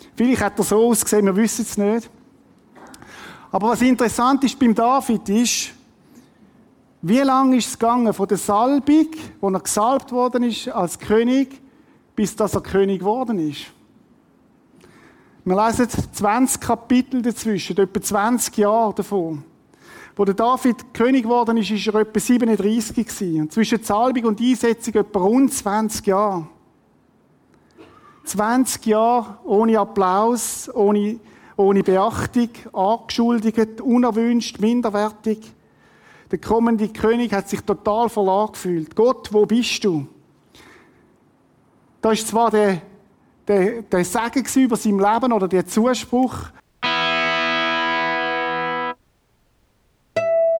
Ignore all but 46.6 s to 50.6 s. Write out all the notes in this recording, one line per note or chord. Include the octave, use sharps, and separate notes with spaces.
B3 E4
E5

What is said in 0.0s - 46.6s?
Vielleicht hat er so ausgesehen, wir wissen es nicht. Aber was interessant ist beim David ist, wie lange ist es gegangen von der Salbung, wo er gesalbt worden ist als König, bis dass er König geworden ist? Wir lesen 20 Kapitel dazwischen, etwa 20 Jahre davon. Wo der David König geworden ist, ist er etwa 37 gewesen. Und zwischen Salbung und Einsetzung etwa rund 20 Jahre. 20 Jahre ohne Applaus, ohne, ohne Beachtung, angeschuldigt, unerwünscht, minderwertig. Der kommende König hat sich total verlassen gefühlt. Gott, wo bist du? Da ist zwar der, der, der Segen über sein Leben oder der Zuspruch,